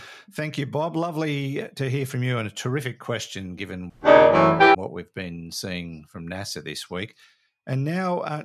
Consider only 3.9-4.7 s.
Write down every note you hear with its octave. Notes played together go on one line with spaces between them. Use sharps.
D#2 A#2 C#3 D4 D#4
F#2 A2 E3
E3 G4